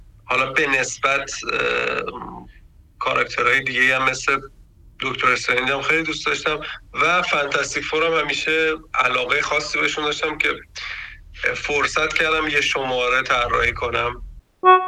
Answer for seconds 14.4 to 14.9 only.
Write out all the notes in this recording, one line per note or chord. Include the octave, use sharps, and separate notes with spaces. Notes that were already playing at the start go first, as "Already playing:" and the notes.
F#4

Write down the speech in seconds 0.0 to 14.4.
حالا به نسبت کاراکترهای دیگه هم مثل دکتر استرنج هم خیلی دوست داشتم و فانتاستیک فور هم همیشه علاقه خاصی بهشون داشتم که فرصت کردم یه شماره طراحی کنم.